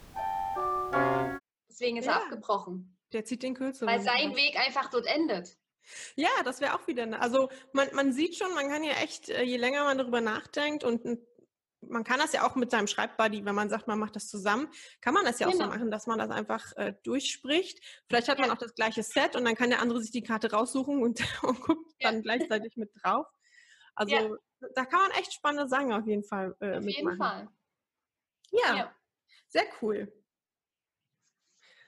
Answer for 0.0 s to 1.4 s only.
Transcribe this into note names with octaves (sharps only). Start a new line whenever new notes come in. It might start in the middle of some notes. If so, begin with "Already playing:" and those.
E5 G5 A5
F#4 D5 F#5 G#5
C3 C#4 F5